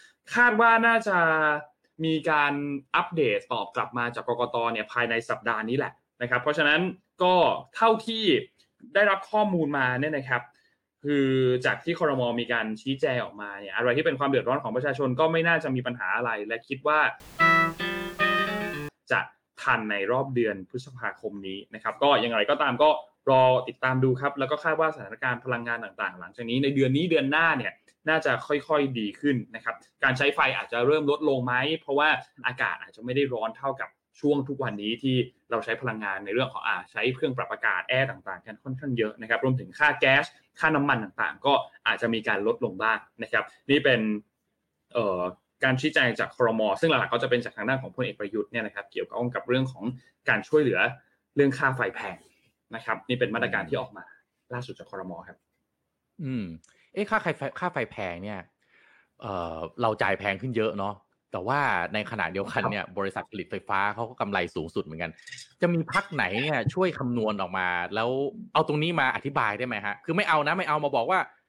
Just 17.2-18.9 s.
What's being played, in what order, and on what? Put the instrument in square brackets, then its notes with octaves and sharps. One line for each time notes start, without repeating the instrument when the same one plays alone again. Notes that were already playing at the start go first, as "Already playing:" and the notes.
[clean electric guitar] E3 F#3 [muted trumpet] E5
[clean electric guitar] F3 G3
[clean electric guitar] F3 G3 [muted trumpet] D#5
[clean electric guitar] G3
F#3 G#3
F3
D3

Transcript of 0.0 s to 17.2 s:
คาดว่าน่าจะมีการอัปเดตตอบกลับมาจากกกตเนี่ยภายในสัปดาห์นี้แหละนะครับ เพราะฉะนั้นก็เท่าที่ได้รับข้อมูลมาเนี่ยนะครับคือจากที่คอรมอมีการชี้แจงออกมาเนี่ยอะไรที่เป็นความเดือดร้อนของประชาชนก็ไม่น่าจะมีปัญหาอะไร และคิดว่า